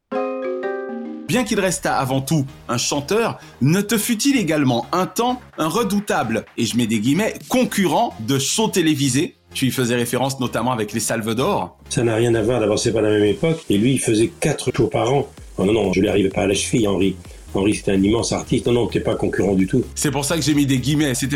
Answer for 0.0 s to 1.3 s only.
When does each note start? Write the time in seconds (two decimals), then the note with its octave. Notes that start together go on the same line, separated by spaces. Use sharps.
0.12 C4 G#4 C5 D#5 F#5
0.42 F#4 C5
0.63 G4 D5
0.89 A#3
1.05 D#4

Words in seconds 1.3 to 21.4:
bien qu'il restât avant tout un chanteur, ne te fut-il également un temps un redoutable, et je mets des guillemets, concurrent de shows télévisés tu y faisais référence notamment avec les Salvador. Ça n'a rien à voir, d'abord c'est pas la même époque, et lui il faisait quatre shows par an. Oh non, non, je lui arrivais pas à la cheville, Henri. Henri, c'était un immense artiste. Non, non, t'es pas concurrent du tout. C'est pour ça que j'ai mis des guillemets. C'était